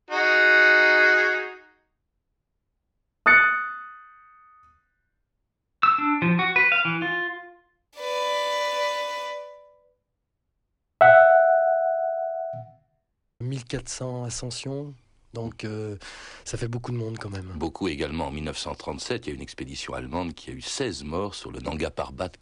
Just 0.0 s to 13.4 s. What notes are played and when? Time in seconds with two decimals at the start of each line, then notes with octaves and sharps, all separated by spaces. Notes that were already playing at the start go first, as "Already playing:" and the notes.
0.11 D#4 F#4 G#4
3.26 D#6 F#6 A6 C#7
5.83 E6
5.98 D4
6.22 F3
6.39 F#4
6.56 B4
6.72 F5
6.85 E3
7.02 F4
7.98 B4 D5
11.01 E5 F#5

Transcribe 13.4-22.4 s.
1400 euh, ascensions. Donc euh, ça fait beaucoup de monde quand même. Beaucoup également. En 1937, il y a une expédition allemande qui a eu 16 morts sur le Nanga Parbat,